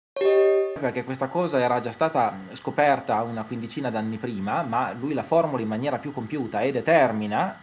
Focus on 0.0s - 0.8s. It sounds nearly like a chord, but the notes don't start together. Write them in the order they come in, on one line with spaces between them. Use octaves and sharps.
C#5 G4 D#5